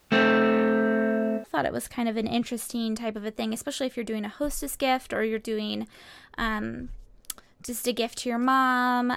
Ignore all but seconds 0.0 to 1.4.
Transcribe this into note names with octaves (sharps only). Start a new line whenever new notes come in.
A3 C4